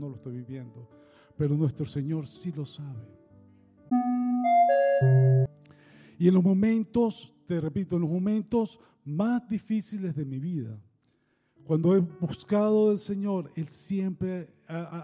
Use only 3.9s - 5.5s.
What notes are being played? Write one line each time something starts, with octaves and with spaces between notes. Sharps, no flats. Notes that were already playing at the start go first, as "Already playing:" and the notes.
B3
F5
C#5
C3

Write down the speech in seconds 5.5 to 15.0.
Y en los momentos, te repito, en los momentos más difíciles de mi vida, cuando he buscado del Señor, Él siempre